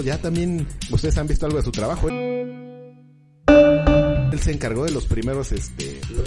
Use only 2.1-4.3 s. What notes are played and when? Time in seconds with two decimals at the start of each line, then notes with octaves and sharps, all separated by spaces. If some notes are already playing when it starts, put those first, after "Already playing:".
Already playing: D3 B3
3.48 D#3 D4
3.87 D3 D4
4.16 C3